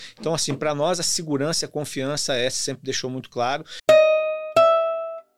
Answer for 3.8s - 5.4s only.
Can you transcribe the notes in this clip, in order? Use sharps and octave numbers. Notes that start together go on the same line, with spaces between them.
D#5
E5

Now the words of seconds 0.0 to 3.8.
Então, assim, para nós a segurança e a confiança essa sempre deixou muito claro.